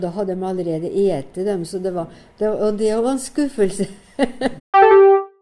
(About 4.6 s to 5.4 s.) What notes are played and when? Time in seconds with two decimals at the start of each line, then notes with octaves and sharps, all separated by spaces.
4.74 G4
4.82 A4
4.91 G4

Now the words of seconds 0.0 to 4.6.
Da hadde de allerede ete dem, så det var, det, og det var en skuffelse.